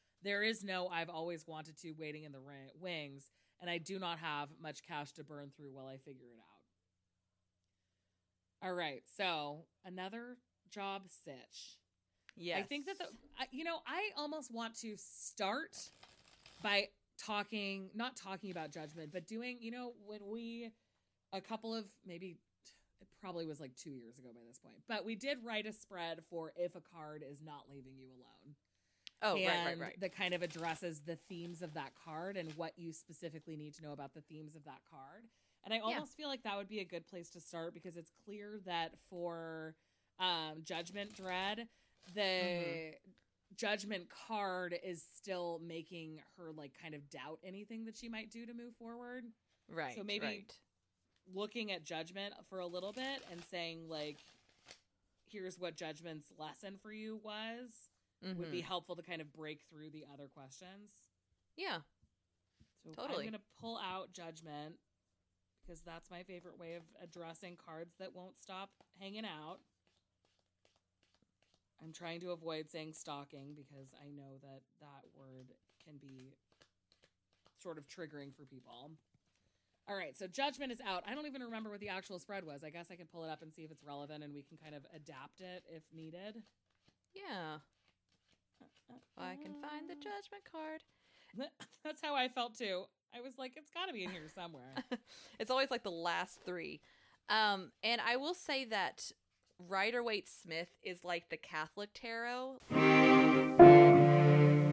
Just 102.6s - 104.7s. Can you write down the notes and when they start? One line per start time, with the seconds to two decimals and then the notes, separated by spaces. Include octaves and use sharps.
102.71 D#3 C4 G4
103.59 D3 E3 F4
103.96 D3 F3